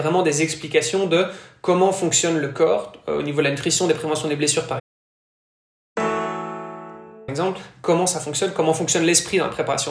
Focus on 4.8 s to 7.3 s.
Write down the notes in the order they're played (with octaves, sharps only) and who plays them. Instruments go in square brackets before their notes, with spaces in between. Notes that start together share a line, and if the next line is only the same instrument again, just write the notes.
[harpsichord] E3 F#3 [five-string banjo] A3